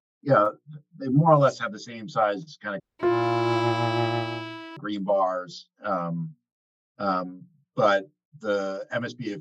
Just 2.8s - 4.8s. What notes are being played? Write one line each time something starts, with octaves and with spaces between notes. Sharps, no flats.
A#2 E4 F4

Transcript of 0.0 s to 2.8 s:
yeah, they more or less have the same size kind of